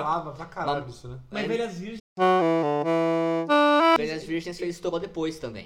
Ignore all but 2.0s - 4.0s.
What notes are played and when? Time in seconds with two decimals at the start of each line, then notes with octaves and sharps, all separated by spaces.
2.19 F#3
2.41 E3
2.63 D3
2.84 E3
3.49 D4
3.81 E4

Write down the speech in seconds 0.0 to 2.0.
falava pra caralho Mam- disso, né? Mas É, Velhas Virgens.